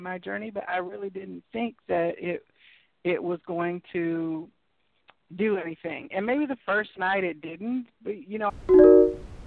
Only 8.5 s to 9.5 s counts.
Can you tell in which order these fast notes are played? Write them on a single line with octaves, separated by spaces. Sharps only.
F#4 D#4 D5 A#4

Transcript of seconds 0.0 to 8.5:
my journey, but I really didn't think that it it was going to do anything. And maybe the first night it didn't, but you know,